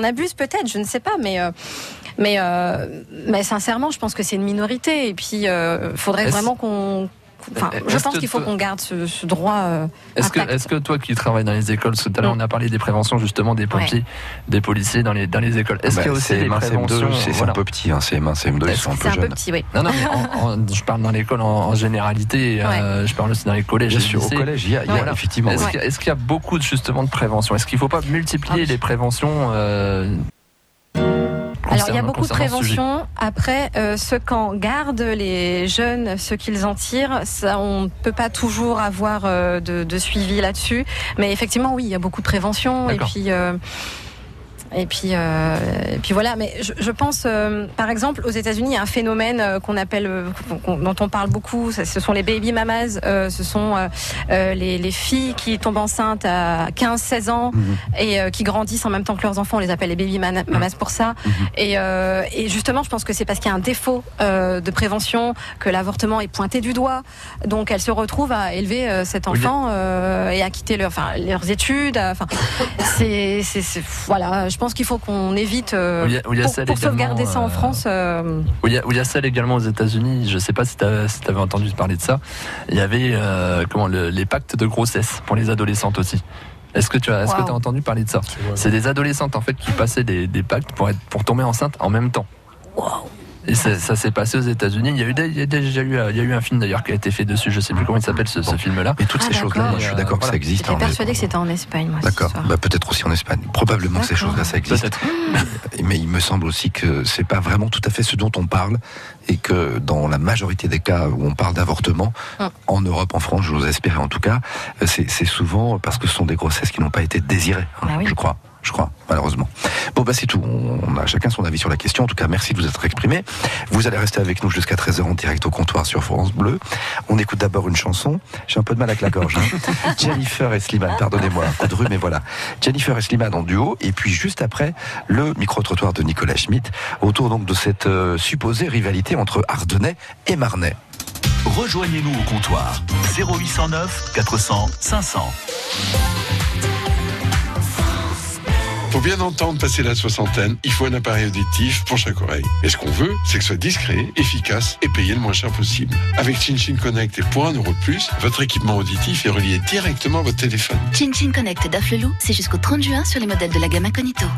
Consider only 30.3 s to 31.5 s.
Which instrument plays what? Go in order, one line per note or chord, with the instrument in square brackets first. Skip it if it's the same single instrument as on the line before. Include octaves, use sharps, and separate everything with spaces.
[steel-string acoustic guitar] E2 D#3 F#3 A#3